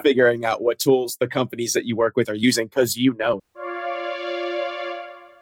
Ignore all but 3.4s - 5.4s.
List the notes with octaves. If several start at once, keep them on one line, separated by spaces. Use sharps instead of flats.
F4 C#5 D5 F5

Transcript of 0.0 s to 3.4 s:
figuring out what tools the companies that you work with are using because you know